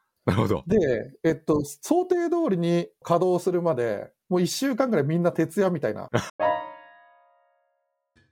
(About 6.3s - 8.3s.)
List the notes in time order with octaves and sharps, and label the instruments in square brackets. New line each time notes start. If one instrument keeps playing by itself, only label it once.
[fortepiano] C#5 D#5 F5 A#5 B5